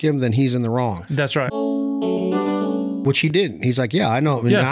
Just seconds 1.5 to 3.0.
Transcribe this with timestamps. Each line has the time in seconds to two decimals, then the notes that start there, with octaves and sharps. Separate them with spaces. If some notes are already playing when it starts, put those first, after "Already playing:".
Already playing: A3 C#4
2.02 F#3 A3
2.17 F#3 A3
2.31 G3 B3 D4
2.46 G3 B3
2.61 A3 C#4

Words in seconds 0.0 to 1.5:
him, then he's in the wrong. That's right.